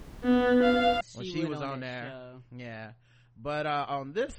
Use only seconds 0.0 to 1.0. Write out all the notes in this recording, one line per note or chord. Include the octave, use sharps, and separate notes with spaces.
B3
F5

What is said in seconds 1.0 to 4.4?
she, when she was on, that there. show. Yeah. But, uh, on this